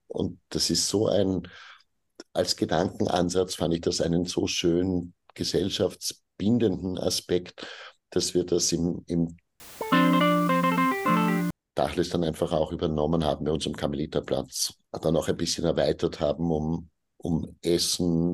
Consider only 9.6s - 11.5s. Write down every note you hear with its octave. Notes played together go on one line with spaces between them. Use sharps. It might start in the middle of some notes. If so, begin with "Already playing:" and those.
A4
F3 C4 D4 C5
C5
D4 D5
C4 C5
C4 C5
A4
C4 C5
G4
F3 A3 D4 C5
A4
G4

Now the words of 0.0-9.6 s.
Und das ist so ein, als Gedankenansatz fand ich das einen so schönen gesellschaftsbindenden Aspekt, dass wir das im, im